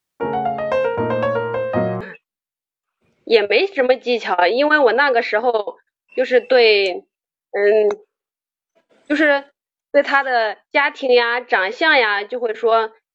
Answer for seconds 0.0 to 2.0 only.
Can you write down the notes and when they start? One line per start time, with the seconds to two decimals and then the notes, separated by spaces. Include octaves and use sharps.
0.20 C#3 A3 C#4 A#4
0.33 F#5
0.45 F5
0.58 D#5
0.72 C5
0.84 A#4
0.97 A#2 A3 D#4 A#4
1.10 C5
1.23 C#5
1.35 A#4
1.54 C5
1.73 A#2 F#3 A#3 D#5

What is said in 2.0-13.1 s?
也没什么技巧，因为我那个时候就是对，嗯，就是对他的家庭呀、长相呀，就会说，